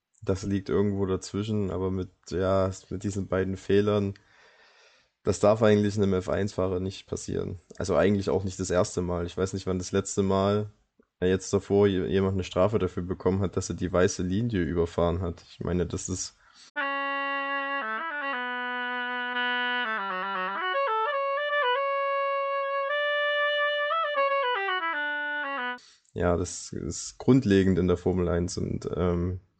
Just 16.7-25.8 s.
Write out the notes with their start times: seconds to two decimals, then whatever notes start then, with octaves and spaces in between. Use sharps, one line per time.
16.77 D4
16.81 C#4
17.82 A3
18.00 E4
18.11 D4
18.22 C#4
18.33 B3
19.34 B3
19.85 A3
19.98 G3
20.11 F#3
20.23 G3
20.36 F#3
20.48 G3
20.57 E4
20.61 F#4
20.74 C#5
20.87 A4
21.06 D5
21.13 C#5
21.38 D5
21.51 D5
21.63 B4
21.75 C#5
22.90 D5
23.92 E5
24.04 D5
24.16 C#5
24.29 C#5
24.43 B4
24.55 G4
24.68 F#4
24.81 E4
24.93 D4
25.44 C#4
25.58 B3